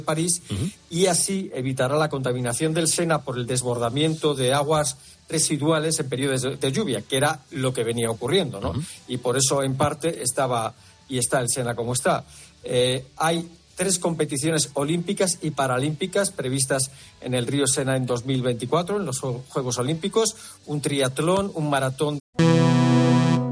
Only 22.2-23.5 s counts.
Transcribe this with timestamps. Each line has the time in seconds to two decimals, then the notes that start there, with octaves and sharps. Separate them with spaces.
22.39 C3 E3 B3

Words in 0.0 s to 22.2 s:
París y así evitará la contaminación del Sena por el desbordamiento de aguas residuales en periodos de, de lluvia, que era lo que venía ocurriendo, ¿no? Y por eso en parte estaba y está el Sena como está. Eh, hay tres competiciones olímpicas y paralímpicas previstas en el río Sena en 2024, en los Jue- Juegos Olímpicos, un triatlón, un maratón